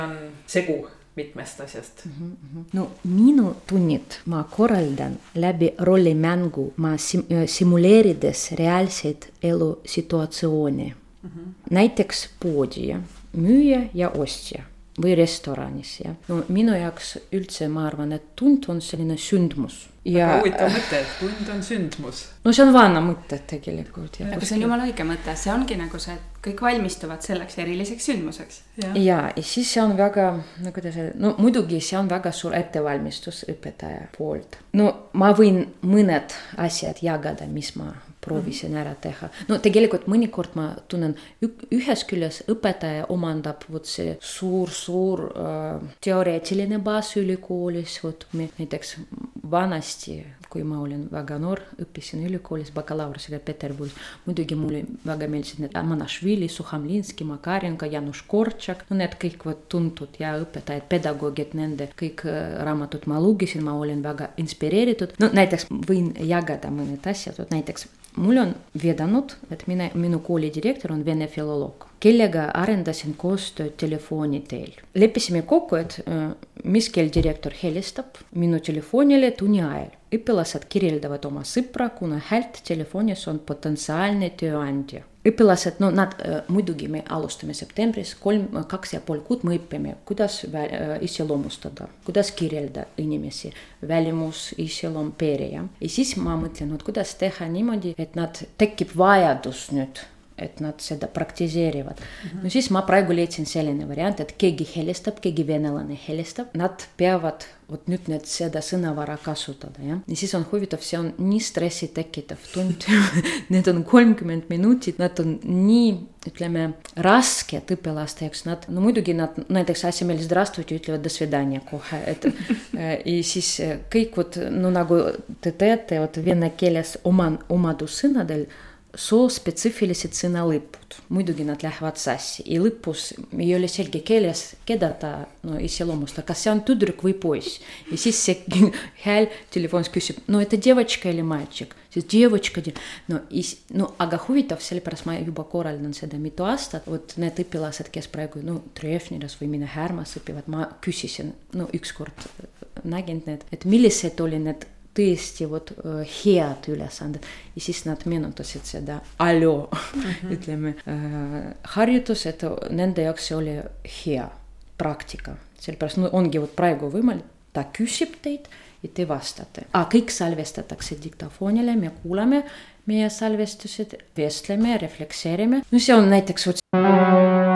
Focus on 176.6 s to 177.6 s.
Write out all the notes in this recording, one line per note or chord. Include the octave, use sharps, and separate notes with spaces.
F#3
G3
F#3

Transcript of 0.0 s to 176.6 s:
on segu mitmest asjast mm. -hmm. no minu tunnid ma korraldan läbi rollimängu, ma sim simuleerides reaalseid elusituatsioone mm. -hmm. näiteks poodi, müüja ja ostja või restoranis ja no minu jaoks üldse ma arvan, et tund on selline sündmus. väga huvitav mõte, et tund on sündmus. no see on vana mõte tegelikult. aga see on jumala õige mõte, see ongi nagu see, et kõik valmistuvad selleks eriliseks sündmuseks. ja, ja, ja siis see on väga, no kuidas öelda, no muidugi see on väga suur ettevalmistus õpetaja poolt. no ma võin mõned asjad jagada, mis ma proovisin ära teha. no tegelikult mõnikord ma tunnen, ühest küljest õpetaja omandab vot see suur-suur äh, teoreetiline baas ülikoolis, vot näiteks vanasti, kui ma olin väga noor, õppisin ülikoolis bakalaureusega Peterburis. muidugi mulle väga meeldisid need Amanašvili, Suhamlinski, Makarenko, Janusz Kortšak, no need kõik vot tuntud ja õpetajad, pedagoogid, nende kõik äh, raamatud ma lugesin, ma olin väga inspireeritud. no näiteks võin jagada mõned asjad, vot näiteks mul on vedanud, et mine, minu kooli direktor on vene filoloog, kellega arendasin koostööd telefooni teel. leppisime kokku, et mis kell direktor helistab minu telefonile tunni ajal. Õpilased kirjeldavad oma sõpra, kuna häält telefonis on potentsiaalne tööandja õpilased, no nad äh, muidugi me alustame septembris, kolm, kaks ja pool kuud me õpime, kuidas äh, iseloomustada, kuidas kirjeldada inimesi, välimus, iseloom, pere ja. siis ma mõtlen, et kuidas teha niimoodi, et nad tekib vajadus nüüd et nad seda praktiseerivad mm. -hmm. no siis ma praegu leidsin selline variant, et keegi helistab, keegi venelane helistab, nad peavad vot nüüd need seda sõnavara kasutada, jah. ja siis on huvitav, see on nii stressi tekitav tund Need on kolmkümmend minutit, nad on nii, ütleme, rasked õpilaste jaoks, nad, no muidugi nad näiteks asemel здравствуйте ütlevad до свидания kohe, et ja siis kõik vot, no nagu te teate, vot vene keeles oma, omadussõnadel soospetsiifilised sõnalõpud, muidugi nad lähevad sassi ja lõpus ei ole selge keeles, keda ta no iseloomustab, kas see on tüdruk või poiss. ja siis see hääl telefonis küsib, no это девочка или мальчик, siis девочка, no, no aga huvitav, sellepärast ma juba korraldan seda mitu aastat, vot need õpilased, kes praegu no Treffneris või mine Härmas õpivad, ma küsisin, no ükskord nägin need, et millised olid need tõesti vot head ülesanded ja siis nad meenutasid seda aloo mm, -hmm. ütleme äh, harjutus, et nende jaoks see oli hea praktika, sellepärast no ongi vot praegu võimalik, ta küsib teid ja te vastate, aga kõik salvestatakse diktafoonile, me kuulame meie salvestused, vestleme, reflekseerime. no see on näiteks vot